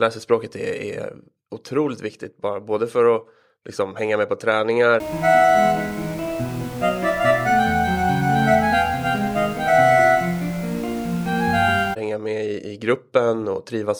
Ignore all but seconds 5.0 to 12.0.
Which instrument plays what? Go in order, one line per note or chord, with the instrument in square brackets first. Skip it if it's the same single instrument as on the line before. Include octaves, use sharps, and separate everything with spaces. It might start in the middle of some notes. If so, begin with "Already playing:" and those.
Already playing: [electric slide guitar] D#4
E3
[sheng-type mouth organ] E5 F#5
[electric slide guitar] B3
G#3
D#4
E3
E4
B2
B3
[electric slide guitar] F#3 [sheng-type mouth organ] D#5 F5
[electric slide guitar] E4 [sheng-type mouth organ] D5 E5
[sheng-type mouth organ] F5
[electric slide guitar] B2 [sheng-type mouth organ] D5 E5
[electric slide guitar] A3 [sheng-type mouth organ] F#5
[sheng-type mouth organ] G5
[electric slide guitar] E2 [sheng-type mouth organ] F#5
[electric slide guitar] F#3 [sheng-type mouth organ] G5
[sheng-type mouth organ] F#5
[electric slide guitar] C#3 [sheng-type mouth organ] G5
[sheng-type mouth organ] F#5
[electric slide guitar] A3 [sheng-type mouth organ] G5
[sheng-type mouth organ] E5 F#5
[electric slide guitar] E2
[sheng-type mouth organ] G#5
[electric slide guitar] B3 [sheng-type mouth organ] F5 G5
[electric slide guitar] C3
[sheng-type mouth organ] F5 G5
[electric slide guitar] G#3
[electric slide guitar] D#3 [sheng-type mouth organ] D#5 F5
[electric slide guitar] B3 [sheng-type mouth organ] G5
[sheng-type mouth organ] E5 F#5
[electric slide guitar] C3
F4
F3
D4
A#3
F4
F3
[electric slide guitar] A#3 [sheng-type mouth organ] G5
[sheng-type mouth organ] G#5
[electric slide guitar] G2
[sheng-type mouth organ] F5 G5
[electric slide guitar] G3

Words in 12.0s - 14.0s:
hänga med i, i gruppen och trivas